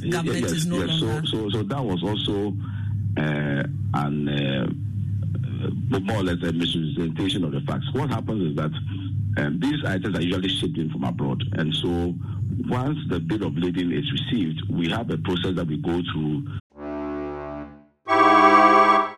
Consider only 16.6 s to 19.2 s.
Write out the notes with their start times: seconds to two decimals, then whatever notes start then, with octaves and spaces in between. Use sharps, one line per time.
16.72 D2
18.08 G#2 E4 G4 C#6